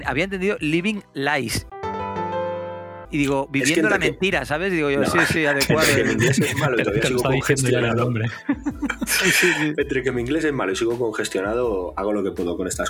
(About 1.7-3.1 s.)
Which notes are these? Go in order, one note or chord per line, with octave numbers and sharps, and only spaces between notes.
G4
G2 A4
A4
G2 B4
F3 A4
C5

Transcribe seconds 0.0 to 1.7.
Había entendido Living Lies.